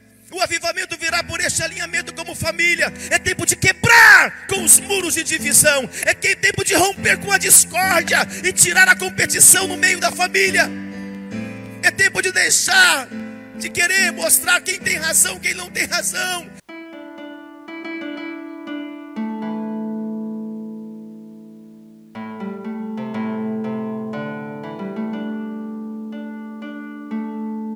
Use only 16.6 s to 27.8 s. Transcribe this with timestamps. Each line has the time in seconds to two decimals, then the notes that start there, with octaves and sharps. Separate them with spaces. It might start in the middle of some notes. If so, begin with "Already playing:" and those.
16.69 E4
16.93 D4
17.18 D4
17.68 E4
17.84 E4
18.01 D4
18.17 E4
18.67 D4
19.16 A3
19.42 E3
22.15 A2
22.40 G3
22.64 A3
22.97 C3
23.14 A2
23.64 C3
24.13 D3
24.63 E3
24.79 G3
24.96 A3
25.13 D4
26.12 D4
26.62 D4
27.11 A3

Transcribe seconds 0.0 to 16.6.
O avivamento virá por este alinhamento como família. É tempo de quebrar com os muros de divisão. É tempo de romper com a discórdia e tirar a competição no meio da família. É tempo de deixar de querer mostrar quem tem razão, quem não tem razão.